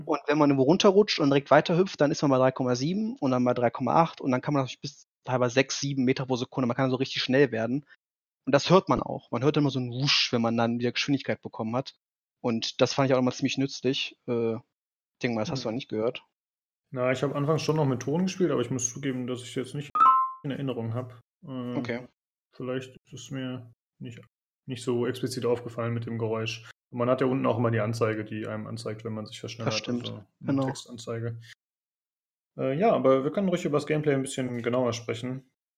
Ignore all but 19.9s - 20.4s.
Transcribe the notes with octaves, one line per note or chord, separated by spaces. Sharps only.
D#6
E6
C6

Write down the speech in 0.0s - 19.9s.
Und wenn man irgendwo runterrutscht und direkt weiterhüpft, dann ist man bei 3,7 und dann bei 3,8 und dann kann man natürlich bis teilweise 6, 7 Meter pro Sekunde, man kann so richtig schnell werden. Und das hört man auch. Man hört immer so einen Wusch, wenn man dann wieder Geschwindigkeit bekommen hat. Und das fand ich auch immer ziemlich nützlich. Äh, ich denke mal, das hast du Mhm. noch nicht gehört. Na, ich habe anfangs schon noch mit Ton gespielt, aber ich muss zugeben, dass ich jetzt nicht